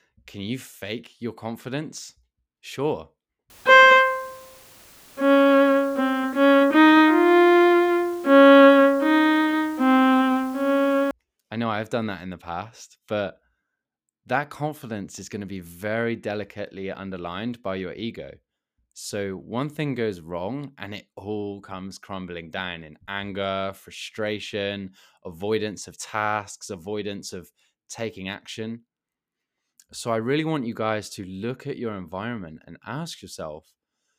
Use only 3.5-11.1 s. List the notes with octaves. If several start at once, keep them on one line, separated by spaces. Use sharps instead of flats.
C5
C#4
C4
C#4
D#4
F4
C#4
D#4
C4
C#4